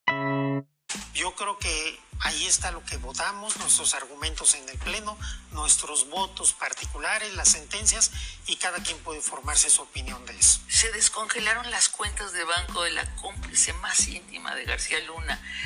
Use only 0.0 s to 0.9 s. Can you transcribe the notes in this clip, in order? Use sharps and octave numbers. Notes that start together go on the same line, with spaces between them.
C#3 E5 B5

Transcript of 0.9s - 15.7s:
yo creo que ahí está lo que votamos, nuestros argumentos en el Pleno, nuestros votos particulares, las sentencias y cada quien puede formarse su opinión de eso. Se descongelaron las cuentas de banco de la cómplice más íntima de García Luna,